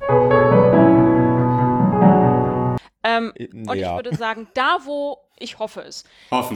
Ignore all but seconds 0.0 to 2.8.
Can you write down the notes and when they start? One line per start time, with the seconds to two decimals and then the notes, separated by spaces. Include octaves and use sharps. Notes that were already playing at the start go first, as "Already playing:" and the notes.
0.01 C#5
0.09 B2 G#4 B4
0.30 B2 A4 C#5
0.51 F#3 B4 D5
0.73 F#3 C#4 E4
0.95 B2
1.15 B2
1.37 B2
1.58 B2
1.80 F#3
1.92 G#4
2.01 F#3 D4 F#4
2.22 B2
2.44 B2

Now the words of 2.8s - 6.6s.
Ähm, Äh, und ja. ich würde sagen, da wo, ich hoffe es, Hoffen.